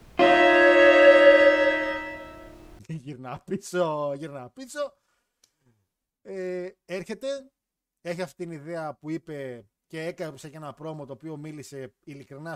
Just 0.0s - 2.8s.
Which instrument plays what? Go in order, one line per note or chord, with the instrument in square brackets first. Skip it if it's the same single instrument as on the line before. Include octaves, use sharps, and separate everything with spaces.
[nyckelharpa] D#4 E5 [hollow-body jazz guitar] F4 [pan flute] C#5